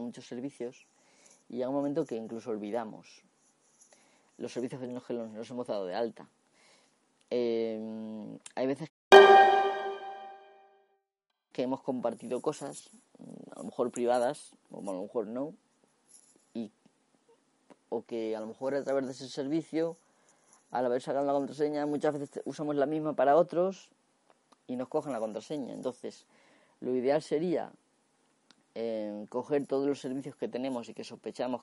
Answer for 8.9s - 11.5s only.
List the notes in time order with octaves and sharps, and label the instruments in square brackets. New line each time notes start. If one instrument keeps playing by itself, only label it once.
[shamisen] G4 D#5 G5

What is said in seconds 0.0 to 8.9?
muchos servicios y llega un momento que incluso olvidamos los servicios en los que nos hemos dado de alta. Eh, hay veces